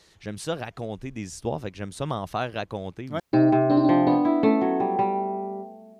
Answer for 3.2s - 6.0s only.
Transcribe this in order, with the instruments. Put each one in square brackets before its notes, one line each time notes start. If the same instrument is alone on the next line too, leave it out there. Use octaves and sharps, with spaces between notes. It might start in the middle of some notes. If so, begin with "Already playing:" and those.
[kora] C3 [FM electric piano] D#4
[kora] C3
[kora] C4 [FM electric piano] D4
[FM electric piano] D#4
[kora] F3 [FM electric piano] D4
[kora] B3 [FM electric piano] D4
[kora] E4
[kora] A3 [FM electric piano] C#4
[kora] F#3
G3
G3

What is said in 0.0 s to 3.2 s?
j'aime ça raconter des histoires, fait que j'aime ça m'en faire raconter Ouais.